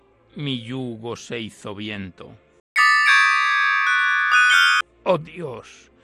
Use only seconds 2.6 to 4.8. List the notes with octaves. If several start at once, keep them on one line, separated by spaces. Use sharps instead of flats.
D6 D#6 A6 B6 C#7
C#6 G6 G#6 C#7 D7
F#6
D#6 F#6 D#7
F6 G6 C#7 G7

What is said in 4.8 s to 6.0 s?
¡Oh Dios!